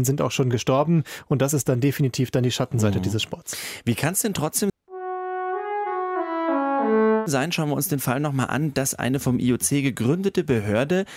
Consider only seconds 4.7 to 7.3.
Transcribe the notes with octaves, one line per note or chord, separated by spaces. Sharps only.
F#4
G#4
F#4
E4
C#4
A3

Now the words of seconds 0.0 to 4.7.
sind auch schon gestorben und das ist dann definitiv dann die Schattenseite mhm. dieses Sports. Wie kann es denn trotzdem